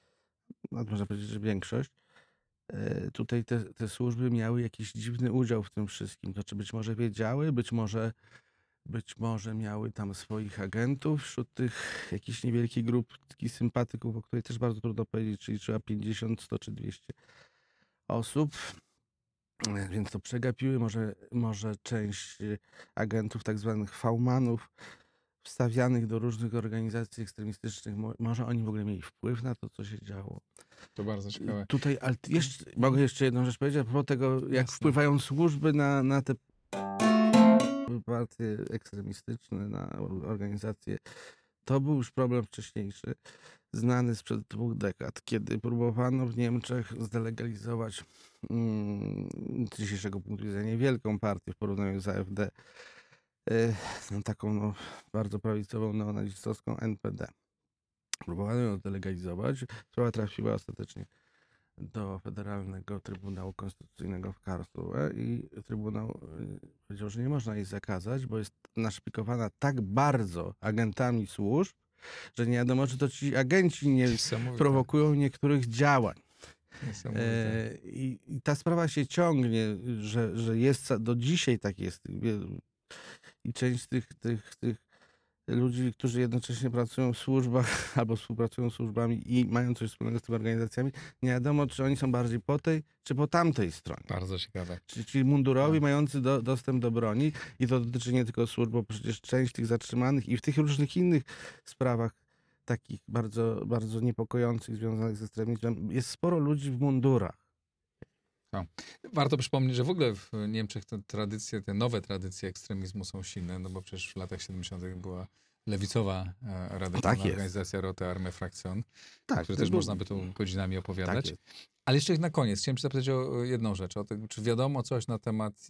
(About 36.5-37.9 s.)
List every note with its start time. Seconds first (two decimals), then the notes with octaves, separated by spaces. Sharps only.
36.73 G2
37.00 A3 F4 F#4
37.33 E3 F3 A3 A#3 C4
37.60 C#4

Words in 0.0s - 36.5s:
można powiedzieć, że większość, e, tutaj te, te służby miały jakiś dziwny udział w tym wszystkim. To czy być może wiedziały, być może, być może miały tam swoich agentów, wśród tych jakichś niewielkiej grupki sympatyków, o której też bardzo trudno powiedzieć, czyli trzeba 50, 100 czy 200 osób. E, Więc to przegapiły, może, może część y, agentów, tak zwanych fałmanów, wstawianych do różnych organizacji ekstremistycznych, mo- może oni w ogóle mieli wpływ na to, co się działo. To bardzo ciekawe. Tutaj, ale jeszcze, mogę jeszcze jedną rzecz powiedzieć, a propos tego, jak Jasne. wpływają służby na, na te